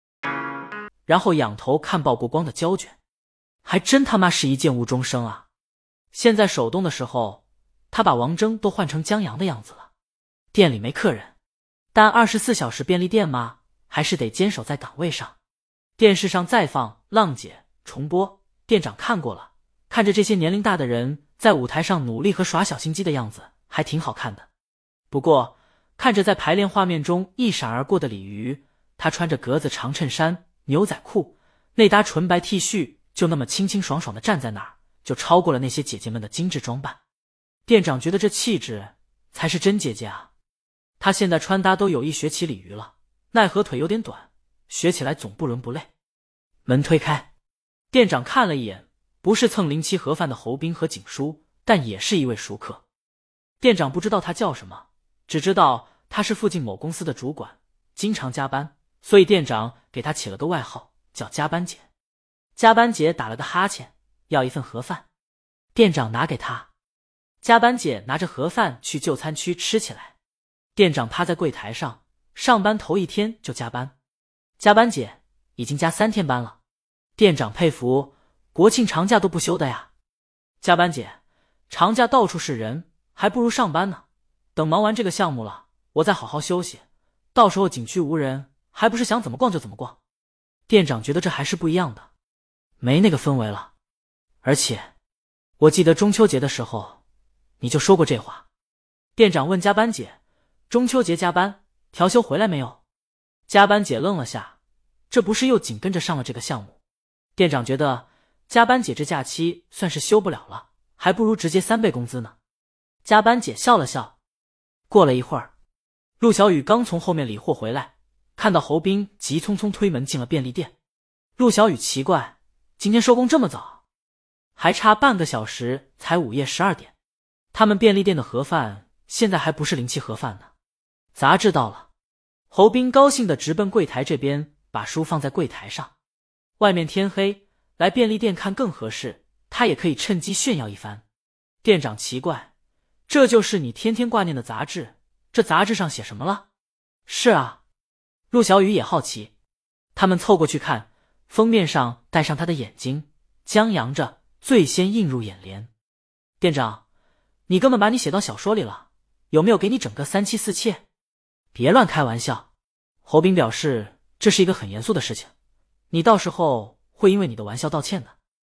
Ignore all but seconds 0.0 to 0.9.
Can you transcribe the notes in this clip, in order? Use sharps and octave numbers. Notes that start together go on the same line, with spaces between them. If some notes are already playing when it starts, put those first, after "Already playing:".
C#3 E3 A#3 C#4 F4
G#3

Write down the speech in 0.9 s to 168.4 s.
然后仰头看曝过光的胶卷，还真他妈是一见无终生啊！现在手动的时候，他把王峥都换成江阳的样子了。店里没客人，但二十四小时便利店嘛，还是得坚守在岗位上。电视上再放《浪姐》重播，店长看过了，看着这些年龄大的人在舞台上努力和耍小心机的样子，还挺好看的。不过。看着在排练画面中一闪而过的鲤鱼，他穿着格子长衬衫、牛仔裤，内搭纯白 T 恤就那么清清爽爽的站在那儿，就超过了那些姐姐们的精致装扮。店长觉得这气质才是真姐姐啊！她现在穿搭都有意学起鲤鱼了，奈何腿有点短，学起来总不伦不类。门推开，店长看了一眼，不是蹭零七盒饭的侯斌和景书，但也是一位熟客。店长不知道他叫什么。只知道他是附近某公司的主管，经常加班，所以店长给他起了个外号叫“加班姐”。加班姐打了个哈欠，要一份盒饭，店长拿给他。加班姐拿着盒饭去就餐区吃起来。店长趴在柜台上，上班头一天就加班。加班姐已经加三天班了，店长佩服，国庆长假都不休的呀。加班姐，长假到处是人，还不如上班呢。等忙完这个项目了，我再好好休息。到时候景区无人，还不是想怎么逛就怎么逛？店长觉得这还是不一样的，没那个氛围了。而且，我记得中秋节的时候，你就说过这话。店长问加班姐：“中秋节加班，调休回来没有？”加班姐愣了下，这不是又紧跟着上了这个项目？店长觉得加班姐这假期算是休不了了，还不如直接三倍工资呢。加班姐笑了笑。过了一会儿，陆小雨刚从后面理货回来，看到侯斌急匆匆推门进了便利店。陆小雨奇怪，今天收工这么早，还差半个小时才午夜十二点。他们便利店的盒饭现在还不是零七盒饭呢。杂志到了，侯斌高兴的直奔柜台这边，把书放在柜台上。外面天黑，来便利店看更合适，他也可以趁机炫耀一番。店长奇怪。这就是你天天挂念的杂志，这杂志上写什么了？是啊，陆小雨也好奇，他们凑过去看，封面上戴上他的眼睛，江扬着，最先映入眼帘。店长，你根本把你写到小说里了，有没有给你整个三妻四妾？别乱开玩笑。侯斌表示，这是一个很严肃的事情，你到时候会因为你的玩笑道歉的。